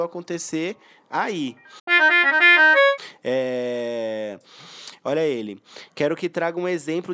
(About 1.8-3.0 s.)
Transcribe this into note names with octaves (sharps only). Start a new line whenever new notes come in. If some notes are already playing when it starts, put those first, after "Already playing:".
F4
D#4
F4
C#4
D#4
F4
D#4
C#5